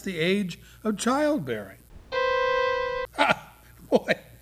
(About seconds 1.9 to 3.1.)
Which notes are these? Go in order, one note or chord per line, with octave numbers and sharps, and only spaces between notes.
B4 C5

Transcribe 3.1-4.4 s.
Ah, boy,